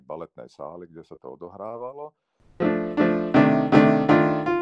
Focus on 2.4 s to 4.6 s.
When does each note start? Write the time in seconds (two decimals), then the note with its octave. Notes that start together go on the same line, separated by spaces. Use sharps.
2.60 F3 A3 D4
2.97 F3 A3 D4
3.34 C3 D#3 A3 D4
3.72 C3 D#3 A3 D4
4.09 D#3 A3 D4 F4
4.46 F4